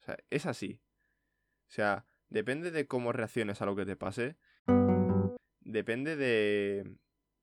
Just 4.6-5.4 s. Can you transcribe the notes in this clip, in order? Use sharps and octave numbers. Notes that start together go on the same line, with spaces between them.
G2 B3
F#3
G2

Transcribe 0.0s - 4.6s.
O sea, es así. O sea, depende de cómo reacciones a lo que te pase.